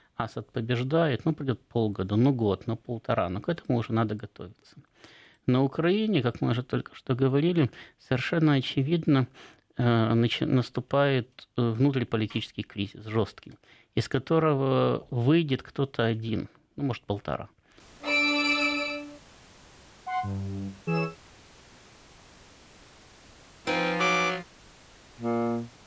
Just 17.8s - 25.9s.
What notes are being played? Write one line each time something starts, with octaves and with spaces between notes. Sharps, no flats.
D4 D5 E6 D7
F#5 C6
G2
E3 G#4 C#5 E6 E7
F3 C4 D#4 F4 B4 G#5
F#3 D6
A#2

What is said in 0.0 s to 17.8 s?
Асад побеждает, ну, придет полгода, ну, год, ну, полтора, но к этому уже надо готовиться. На Украине, как мы уже только что говорили, совершенно очевидно э, наступает э, внутриполитический кризис, жесткий, из которого выйдет кто-то один– ну, может, полтора.